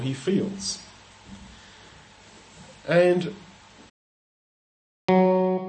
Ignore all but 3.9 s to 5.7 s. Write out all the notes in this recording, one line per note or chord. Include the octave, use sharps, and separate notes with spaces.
F#3